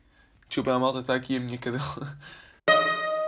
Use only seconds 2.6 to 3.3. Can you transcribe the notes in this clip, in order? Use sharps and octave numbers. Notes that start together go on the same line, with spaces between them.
D#5